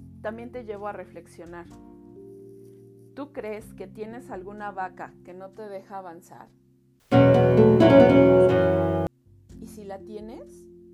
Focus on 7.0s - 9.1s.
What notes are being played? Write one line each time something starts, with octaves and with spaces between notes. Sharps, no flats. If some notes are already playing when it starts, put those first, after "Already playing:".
E2 B2 F#3 C#4
B3
A3
E2 B2 F#3 E4
C#4
B3
C#4
F#2 E3